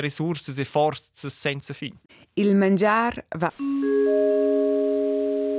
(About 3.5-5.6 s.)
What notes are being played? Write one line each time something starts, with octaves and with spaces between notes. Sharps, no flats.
C#4
G#4
D#5
C#4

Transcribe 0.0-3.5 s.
risorse e forze senza fine. Il mangiare va